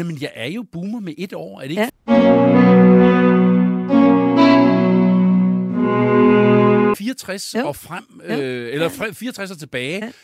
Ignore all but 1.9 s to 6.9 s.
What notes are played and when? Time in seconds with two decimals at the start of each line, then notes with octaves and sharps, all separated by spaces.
2.08 B2 F#3 A#3 C#4
2.54 B3
3.00 B3
3.91 B2 F#3 A#3 C#4
4.37 C#4 E4
5.74 B2 G#3